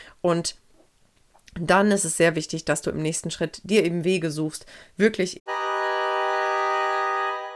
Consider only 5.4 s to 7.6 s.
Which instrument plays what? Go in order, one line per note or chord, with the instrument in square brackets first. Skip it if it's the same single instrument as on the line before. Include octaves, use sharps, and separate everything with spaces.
[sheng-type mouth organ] G4 B4 D#5 G#5 A#5 F#6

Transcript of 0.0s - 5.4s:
Und dann ist es sehr wichtig, dass du im nächsten Schritt dir eben Wege suchst, wirklich